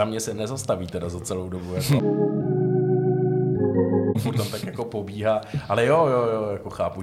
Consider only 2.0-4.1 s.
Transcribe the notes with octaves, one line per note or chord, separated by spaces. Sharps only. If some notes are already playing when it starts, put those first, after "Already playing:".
Already playing: C#3 F3 G#3 D#4 G#4
C3 D#3 F#3 F#4
G#2 F#3 C4 G#4
A#4
G#4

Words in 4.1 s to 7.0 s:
a furt tam tak jako pobíhá, ale jo, jo, jo, jako chápu,